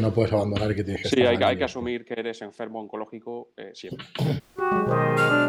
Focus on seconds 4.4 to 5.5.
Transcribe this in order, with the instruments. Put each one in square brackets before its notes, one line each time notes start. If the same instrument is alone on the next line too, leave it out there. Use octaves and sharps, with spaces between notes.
[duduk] F#4 [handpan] G4
[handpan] F#3 G#3
[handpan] B2 C5 D#5 [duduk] D#3
[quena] F6
[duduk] D4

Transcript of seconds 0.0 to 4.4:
no puedes abandonar y que tienes que Sí, hay, hay que asumir que eres enfermo oncológico eh, siempre,